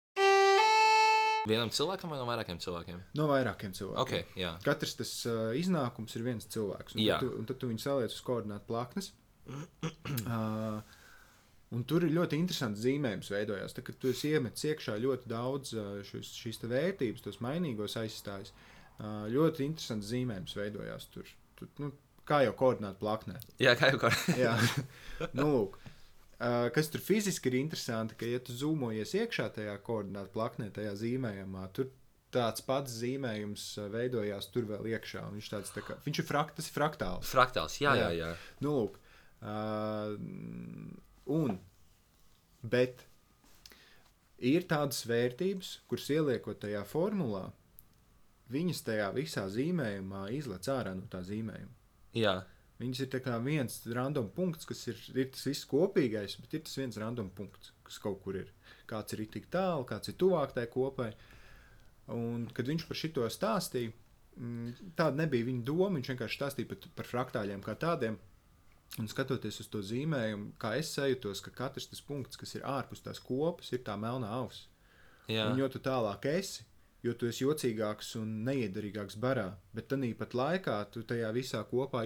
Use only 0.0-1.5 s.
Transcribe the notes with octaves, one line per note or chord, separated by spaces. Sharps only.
G4
A4